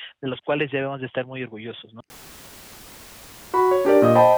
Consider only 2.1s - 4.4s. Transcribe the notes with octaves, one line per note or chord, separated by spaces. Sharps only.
F#4 B5
C#5
D4 G4 A#4 D5
A#2 D#5 D#6
C5 D#5 G5 A5 B5